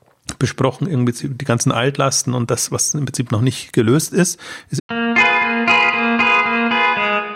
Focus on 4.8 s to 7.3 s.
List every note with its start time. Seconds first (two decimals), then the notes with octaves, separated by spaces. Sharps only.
4.90 A#3
5.16 F4 G#4 B4
5.42 A#3
5.68 F4 G#4 B4
5.94 A#3
6.19 F4 G#4 B4
6.45 A#3
6.71 F4 G#4 B4
6.97 G#3